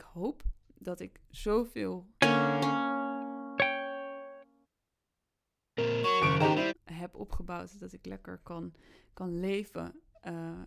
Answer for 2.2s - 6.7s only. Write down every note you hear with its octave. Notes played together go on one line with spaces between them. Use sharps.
D3 A#3 C#4 C#5 G#5
C#4
C#5 G5
A#2 C4 A#4
F#4 C#5 C#6
F#1 D#3 F3 D7
D#2 D#3 G4 C5 A#5
G3 E4 C5